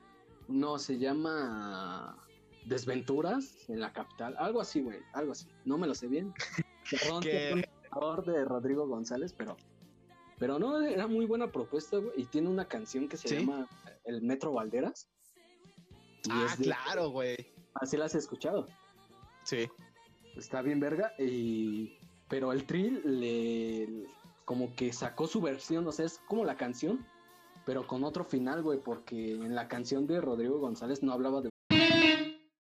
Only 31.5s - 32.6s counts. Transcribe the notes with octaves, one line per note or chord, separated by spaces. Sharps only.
D#4
E4
E4
D#4